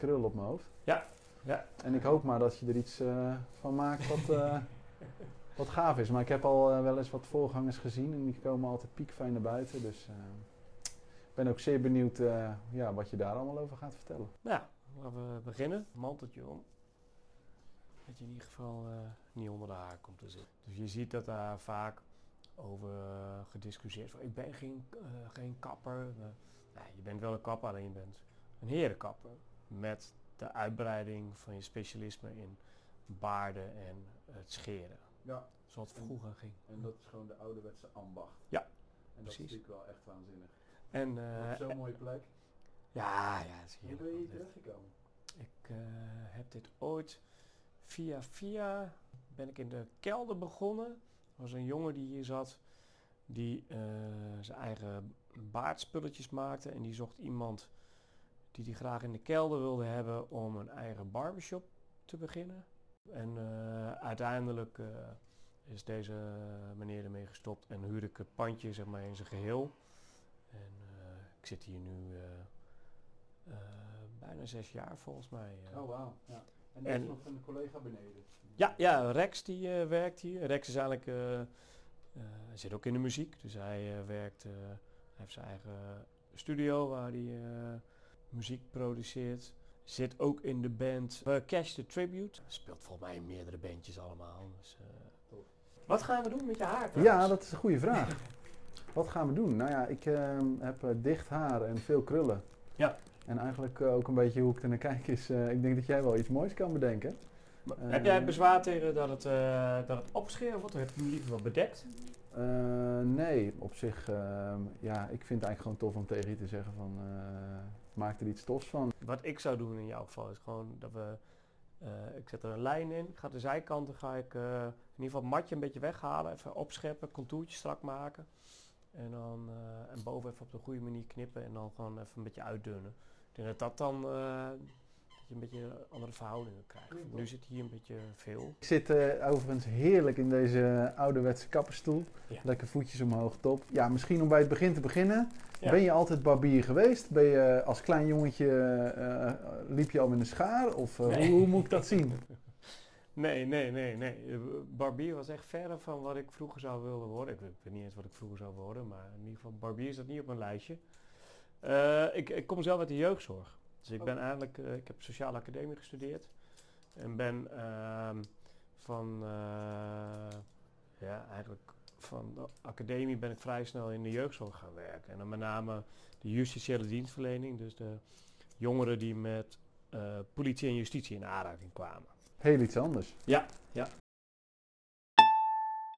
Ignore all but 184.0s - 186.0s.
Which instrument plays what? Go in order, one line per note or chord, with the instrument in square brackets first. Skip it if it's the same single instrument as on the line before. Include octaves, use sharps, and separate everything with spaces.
[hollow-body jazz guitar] A5